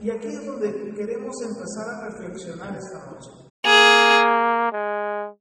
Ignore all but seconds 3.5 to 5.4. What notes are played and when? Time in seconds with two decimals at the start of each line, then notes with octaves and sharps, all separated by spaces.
3.66 A#3 G#4
4.72 G#3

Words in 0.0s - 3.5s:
Y aquí es donde queremos empezar a reflexionar esta noche.